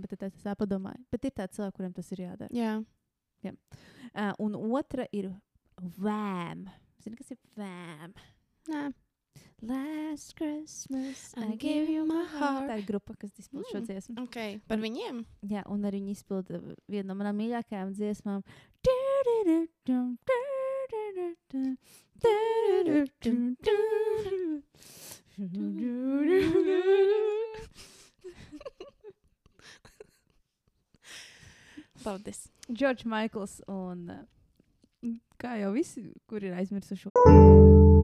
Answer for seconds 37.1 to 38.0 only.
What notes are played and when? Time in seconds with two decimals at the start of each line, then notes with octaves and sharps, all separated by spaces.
37.16 B4
37.25 E2 D3 G3 A4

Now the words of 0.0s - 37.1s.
bet tad es tā padomāju. Bet ir tādi cilvēki, kuriem tas ir jādara. Jā, Uh, un otra ir VAM. Zini, kas ir VAM? nē. Last Christmas, I gave you my heart. Tā ir grupa, kas izpildīja šo Mm. dziesmu. Ok, par viņiem. Jā, un arī viņi izpildīja vienu no manām mīļākajām dziesmām. Paldies. Džordžs Maikls un uh, kā jau visi, kur ir aizmirsuši